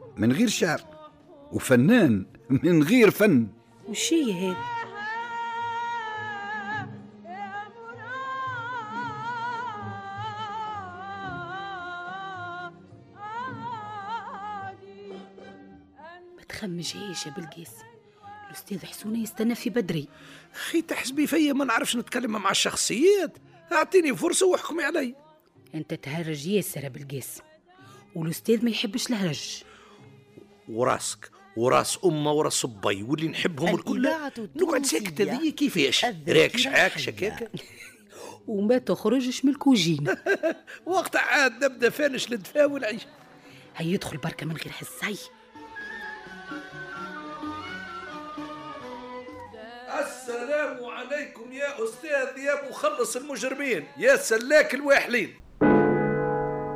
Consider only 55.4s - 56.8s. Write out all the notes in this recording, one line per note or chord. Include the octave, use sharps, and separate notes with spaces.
D3 G#3 B3 F4 B4